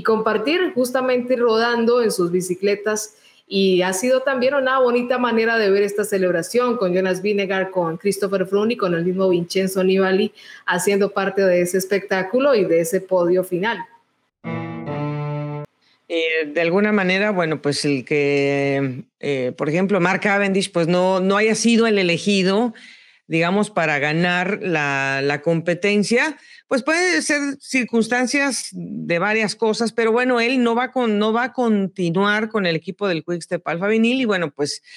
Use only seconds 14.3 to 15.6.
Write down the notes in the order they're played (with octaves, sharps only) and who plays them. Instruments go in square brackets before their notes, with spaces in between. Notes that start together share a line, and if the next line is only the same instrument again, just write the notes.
[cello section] A#2 E3
D3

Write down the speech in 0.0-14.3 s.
compartir justamente rodando en sus bicicletas. Y ha sido también una bonita manera de ver esta celebración con Jonas Vinegar, con Christopher Froome y con el mismo Vincenzo Nibali haciendo parte de ese espectáculo y de ese podio final.